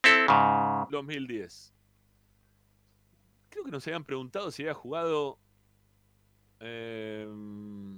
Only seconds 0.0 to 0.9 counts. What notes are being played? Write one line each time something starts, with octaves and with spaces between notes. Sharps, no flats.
C4 E4 A4
G#2 C#3